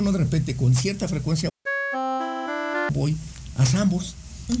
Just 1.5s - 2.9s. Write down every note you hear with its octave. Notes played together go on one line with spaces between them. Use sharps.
C#5
C4
E4
D4
F4